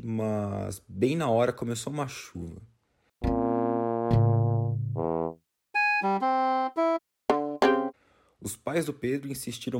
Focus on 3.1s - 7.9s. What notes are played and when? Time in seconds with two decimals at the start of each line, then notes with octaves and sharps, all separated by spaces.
3.24 A#2 C4 C#4
4.11 A2 C#3
4.96 E2
5.75 G#5
6.03 G3
6.21 C4
6.77 E4
7.30 D3
7.62 C#3 C4 G4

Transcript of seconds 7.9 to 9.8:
Os pais do Pedro insistiram